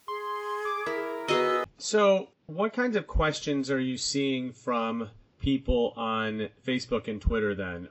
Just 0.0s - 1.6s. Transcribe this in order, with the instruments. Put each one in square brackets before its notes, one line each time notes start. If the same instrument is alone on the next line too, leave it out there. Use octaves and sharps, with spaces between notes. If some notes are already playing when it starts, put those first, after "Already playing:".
[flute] G#4 [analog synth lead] C6
[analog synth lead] D6
[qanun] E4 [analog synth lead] A#4
[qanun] B3 G#4 D#5 [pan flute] F#4 [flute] E6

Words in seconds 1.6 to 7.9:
So what kinds of questions are you seeing from people on Facebook and Twitter then?